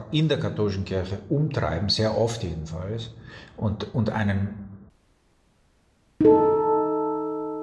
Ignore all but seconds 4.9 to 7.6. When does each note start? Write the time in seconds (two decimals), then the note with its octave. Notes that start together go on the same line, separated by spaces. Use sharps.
6.21 D#4 A4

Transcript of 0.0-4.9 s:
in der katholischen Kirche umtreiben, sehr oft jedenfalls, und, und einen